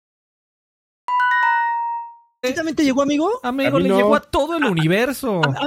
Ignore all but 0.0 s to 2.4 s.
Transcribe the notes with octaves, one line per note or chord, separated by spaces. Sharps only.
B5
F#6
A#6
A#5